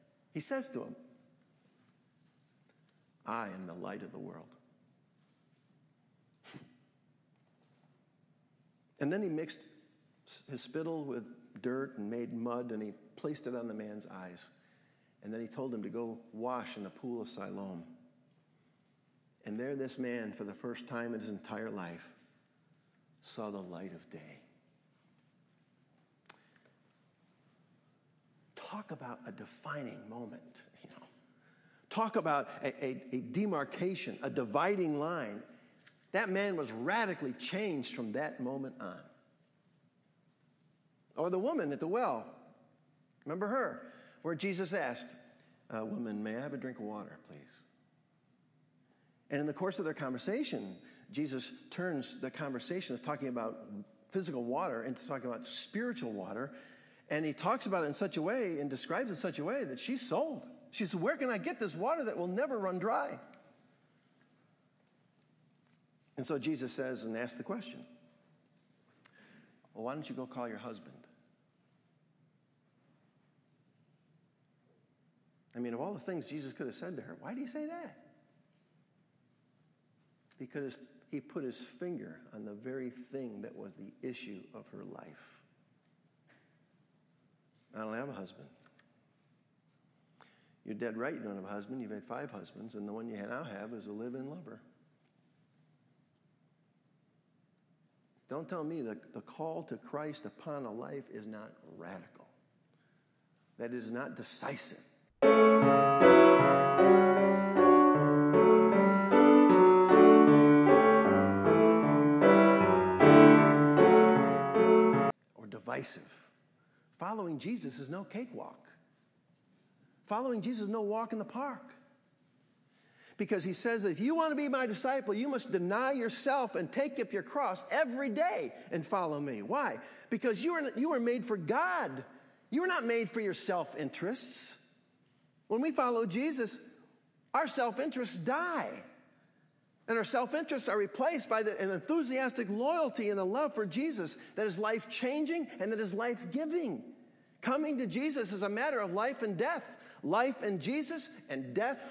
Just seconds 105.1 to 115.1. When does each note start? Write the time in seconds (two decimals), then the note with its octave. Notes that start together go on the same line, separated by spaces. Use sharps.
105.22 A3 C#4
105.62 C#3
106.00 F#3 C#4 E4 B4
106.39 C#3
106.78 G3 C#4 F#4
107.17 G3
107.55 D4 F#4 C#5
107.95 D3
108.33 F#3 A3 C#4
108.72 G3
109.11 B3 D4 A4
109.49 F#3
109.89 A3 D4 F#4
110.27 D3
110.66 A3 C#4 G4
111.05 G2
111.44 E3 A3 E4
111.83 D3
112.21 G3 C#4 E4 B4
112.60 F#2
112.99 D3 A3 E4 G4
113.38 D3
113.77 F#3 A3 C#4 F#4
114.15 C#3
114.54 F#3 A3
114.93 C#3